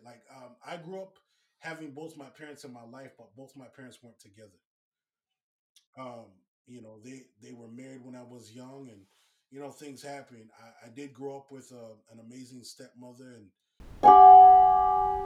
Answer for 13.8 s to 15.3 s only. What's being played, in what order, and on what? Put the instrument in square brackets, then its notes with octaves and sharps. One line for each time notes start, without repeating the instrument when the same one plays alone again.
[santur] G4 F#5 G#5